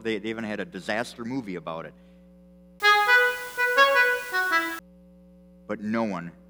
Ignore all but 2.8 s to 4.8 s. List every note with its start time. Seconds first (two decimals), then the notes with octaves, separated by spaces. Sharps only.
2.83 G#4
3.08 B4
3.58 B4
3.77 C#5
3.95 B4
4.33 F#4
4.51 E4